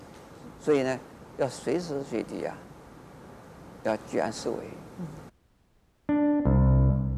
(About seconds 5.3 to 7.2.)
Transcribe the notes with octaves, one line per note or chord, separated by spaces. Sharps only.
D4
C2